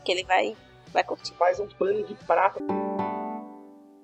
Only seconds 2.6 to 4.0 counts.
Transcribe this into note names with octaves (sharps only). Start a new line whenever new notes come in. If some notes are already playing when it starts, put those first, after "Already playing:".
Already playing: D4 G4
G3 A3
A3 B3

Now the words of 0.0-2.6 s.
que ele vai, vai curtir. faz um pano de prato